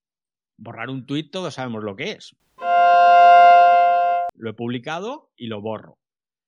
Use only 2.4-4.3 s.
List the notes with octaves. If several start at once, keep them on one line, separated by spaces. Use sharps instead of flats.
C5 F5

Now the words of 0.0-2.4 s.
Borrar un tweet todos sabemos lo que es.